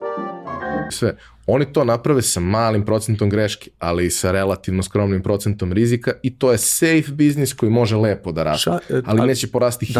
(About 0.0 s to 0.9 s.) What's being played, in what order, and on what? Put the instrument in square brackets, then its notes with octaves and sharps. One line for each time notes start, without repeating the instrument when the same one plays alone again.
[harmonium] G4 D5 [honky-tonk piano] A#4 A5
[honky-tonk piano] F3 C#4
[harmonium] E2 C#3 C#5 [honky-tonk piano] E5 C6 C#6
[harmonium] D2 C4 F#4 [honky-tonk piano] G6 G#6 A#6
[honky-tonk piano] D#3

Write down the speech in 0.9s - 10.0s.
sve, oni to naprave sa malim procentom greške, ali i sa relativno skromnim procentom rizika i to je safe biznis koji može lepo da raste, e, ali ali- neće porasti Da,